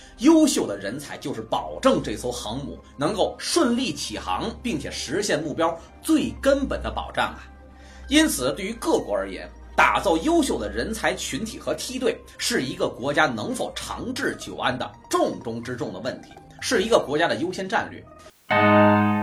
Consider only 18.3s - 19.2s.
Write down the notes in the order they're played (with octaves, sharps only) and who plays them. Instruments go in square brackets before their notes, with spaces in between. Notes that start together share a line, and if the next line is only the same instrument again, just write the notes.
[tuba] G#2 [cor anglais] G#3 [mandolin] D#4 [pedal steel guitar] F#5 A5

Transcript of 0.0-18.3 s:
优秀的人才就是保证这艘航母能够顺利起航，并且实现目标最根本的保障啊。因此，对于各国而言，打造优秀的人才群体和梯队，是一个国家能否长治久安的重中之重的问题，是一个国家的优先战略。